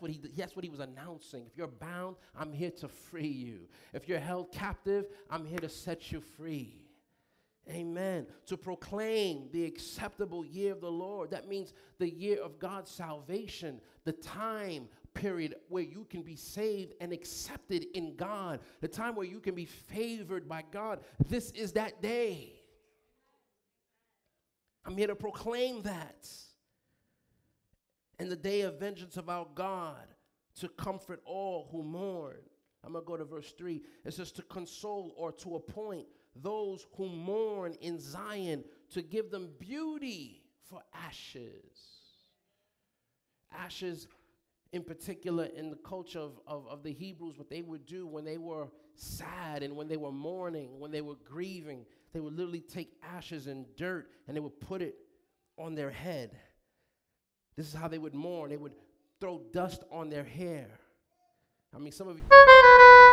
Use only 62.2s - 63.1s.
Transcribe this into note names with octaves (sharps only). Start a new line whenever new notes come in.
C#5
C5
B4
B4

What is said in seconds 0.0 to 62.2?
what he that's what he was announcing. If you're bound, I'm here to free you. If you're held captive, I'm here to set you free. Amen. To proclaim the acceptable year of the Lord. That means the year of God's salvation, the time period where you can be saved and accepted in God, the time where you can be favored by God. This is that day. I'm here to proclaim that. And the day of vengeance of our God to comfort all who mourn. I'm going to go to verse 3. It says, to console or to appoint those who mourn in Zion, to give them beauty for ashes. Ashes, in particular, in the culture of, of, of, the Hebrews, what they would do when they were sad and when they were mourning, when they were grieving, they would literally take ashes and dirt and they would put it on their head. This is how they would mourn. They would throw dust on their hair. I mean, some of